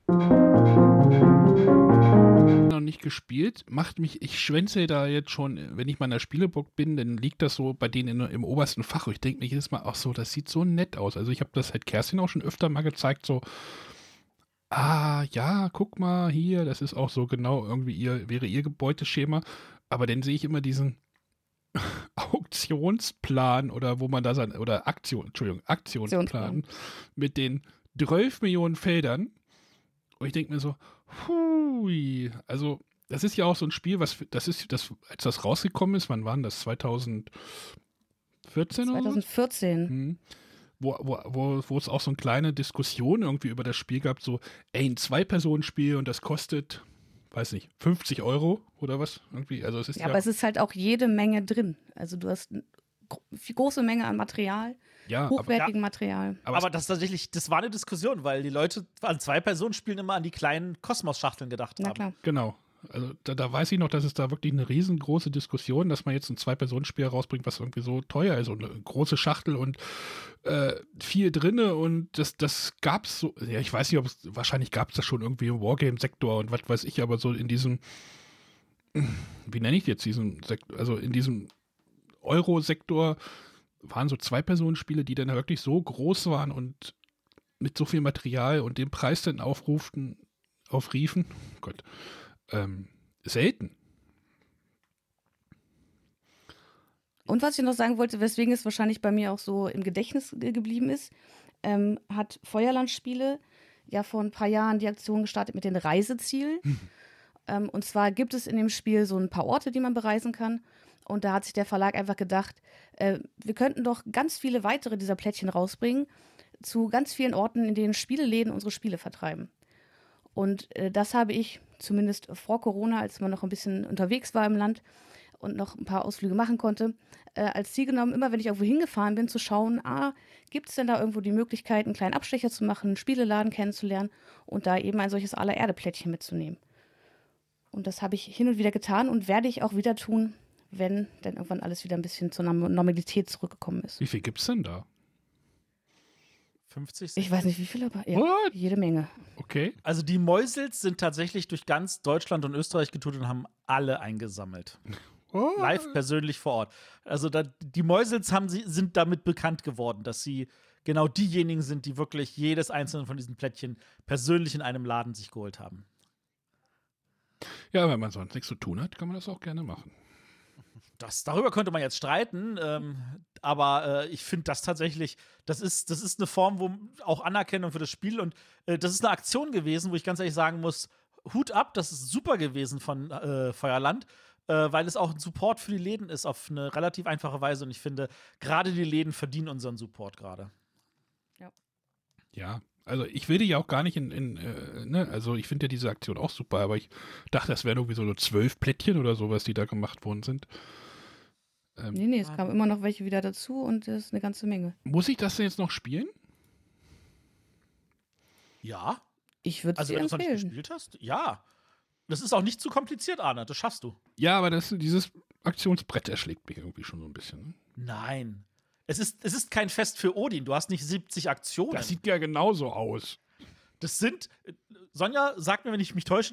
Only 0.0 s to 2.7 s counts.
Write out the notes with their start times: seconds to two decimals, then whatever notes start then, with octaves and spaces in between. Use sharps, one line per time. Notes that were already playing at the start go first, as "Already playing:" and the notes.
0.09 F3
0.31 C4 D#4
0.54 A#2
0.76 F3 C4
0.99 C#3
1.21 F3 C4
1.45 G3
1.67 C#4 F4
1.89 A#2
2.12 G#3 D#4
2.36 D#3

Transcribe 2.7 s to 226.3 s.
noch nicht gespielt. Macht mich, ich schwänze da jetzt schon, wenn ich mal in der Spieleburg bin, dann liegt das so bei denen in, im obersten Fach. Und ich denke mir jedes Mal, ach so, das sieht so nett aus. Also ich habe das halt Kerstin auch schon öfter mal gezeigt, so, ah, ja, guck mal hier, das ist auch so genau irgendwie ihr, wäre ihr Gebeuteschema. Aber dann sehe ich immer diesen Auktionsplan oder wo man da sein, oder Aktion, Entschuldigung, Aktionsplan mit den 12 Millionen Feldern. Und ich denke mir so, hui, also das ist ja auch so ein Spiel, was, das ist, das, als das rausgekommen ist, wann waren das? 2014 oder so? 2014. Mhm. Wo, wo, wo, wo es auch so eine kleine Diskussion irgendwie über das Spiel gab, so, ey, ein Zwei-Personen-Spiel und das kostet, weiß nicht, 50 Euro oder was? Irgendwie, also es ist Ja, ja, aber es ist halt auch jede Menge drin. Also du hast große Menge an Material, ja, aber, hochwertigem Material. aber, Aber, das ist tatsächlich, das war eine Diskussion, weil die Leute an zwei Personen spielen immer an die kleinen Kosmos-Schachteln gedacht Na haben. klar. Genau. Also da, da weiß ich noch, dass es da wirklich eine riesengroße Diskussion, dass man jetzt ein Zwei-Personen-Spiel rausbringt, was irgendwie so teuer ist und eine große Schachtel und äh, viel drinne und das, das gab's so, ja, ich weiß nicht, ob es, wahrscheinlich gab's das schon irgendwie im Wargame-Sektor und was weiß ich, aber so in diesem, wie nenne ich jetzt diesen Sektor, also in diesem Euro-Sektor waren so Zwei-Personen-Spiele, die dann wirklich so groß waren und mit so viel Material und den Preis dann aufruften, aufriefen, oh Gott, ähm, selten. Und was ich noch sagen wollte, weswegen es wahrscheinlich bei mir auch so im Gedächtnis ge geblieben ist, ähm, hat Feuerlandspiele ja vor ein paar Jahren die Aktion gestartet mit den Reisezielen. ähm, und zwar gibt es in dem Spiel so ein paar Orte, die man bereisen kann. Und da hat sich der Verlag einfach gedacht, äh, wir könnten doch ganz viele weitere dieser Plättchen rausbringen zu ganz vielen Orten, in denen Spieleläden unsere Spiele vertreiben. Und äh, das habe ich zumindest vor Corona, als man noch ein bisschen unterwegs war im Land und noch ein paar Ausflüge machen konnte, äh, als Ziel genommen, immer wenn ich irgendwo hingefahren bin, zu schauen, ah, gibt es denn da irgendwo die Möglichkeit, einen kleinen Abstecher zu machen, einen Spieleladen kennenzulernen und da eben ein solches Aller-Erde-Plättchen mitzunehmen. Und das habe ich hin und wieder getan und werde ich auch wieder tun, wenn dann irgendwann alles wieder ein bisschen zur Norm- Normalität zurückgekommen ist. Wie viel gibt's denn da? 50 Ich weiß nicht, wie viel, aber ja, What? jede Menge. Okay. Also die Mäusels sind tatsächlich durch ganz Deutschland und Österreich getut und haben alle eingesammelt. Oh. Live persönlich vor Ort. Also da, die Mäusels haben sie, sind damit bekannt geworden, dass sie genau diejenigen sind, die wirklich jedes einzelne von diesen Plättchen persönlich in einem Laden sich geholt haben. Ja, wenn man sonst nichts zu tun hat, kann man das auch gerne machen. Das, darüber könnte man jetzt streiten, ähm, aber äh, ich finde das tatsächlich, das ist, das ist eine Form, wo auch Anerkennung für das Spiel und äh, das ist eine Aktion gewesen, wo ich ganz ehrlich sagen muss, Hut ab, das ist super gewesen von äh, Feuerland, äh, weil es auch ein Support für die Läden ist auf eine relativ einfache Weise und ich finde, gerade die Läden verdienen unseren Support gerade. Ja, also ich will die ja auch gar nicht in, in äh, ne, also ich finde ja diese Aktion auch super, aber ich dachte, das wären irgendwie so nur zwölf Plättchen oder sowas, die da gemacht worden sind. Nee, nee, es kamen immer noch welche wieder dazu und das ist eine ganze Menge. Muss ich das denn jetzt noch spielen? Ja, Ich würde also wenn du es noch nicht gespielt hast, ja. Das ist auch nicht zu kompliziert, Arne, das schaffst du. Ja, aber das, dieses Aktionsbrett erschlägt mich irgendwie schon so ein bisschen. Ne? Nein. Es ist, es ist kein Fest für Odin. Du hast nicht 70 Aktionen. Das sieht ja genauso aus. Das sind, Sonja sagt mir, wenn ich mich täusche,